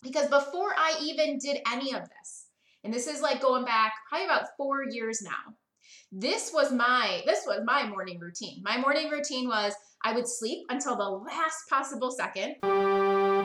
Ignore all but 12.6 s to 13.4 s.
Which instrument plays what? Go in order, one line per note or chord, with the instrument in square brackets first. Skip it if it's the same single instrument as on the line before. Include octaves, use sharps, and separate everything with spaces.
[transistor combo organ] G3 G4